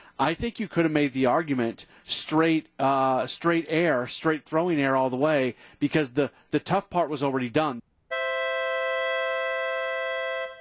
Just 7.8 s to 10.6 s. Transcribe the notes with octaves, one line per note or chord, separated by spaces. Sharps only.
C5 E5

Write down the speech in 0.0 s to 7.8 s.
I think you could have made the argument straight, uh, straight air, straight throwing air all the way because the, the tough part was already done.